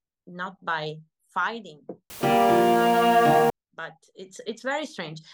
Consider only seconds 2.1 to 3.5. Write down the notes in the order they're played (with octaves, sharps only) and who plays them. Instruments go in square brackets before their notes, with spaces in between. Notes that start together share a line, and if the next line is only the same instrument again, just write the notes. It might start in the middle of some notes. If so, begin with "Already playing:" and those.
[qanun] G3 [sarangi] A#3
[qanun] F3
D#3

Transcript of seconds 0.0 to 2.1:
not by fighting,